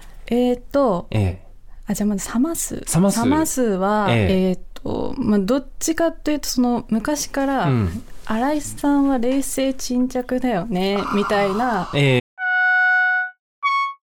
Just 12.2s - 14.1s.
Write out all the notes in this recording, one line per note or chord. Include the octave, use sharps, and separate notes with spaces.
F#5
C#6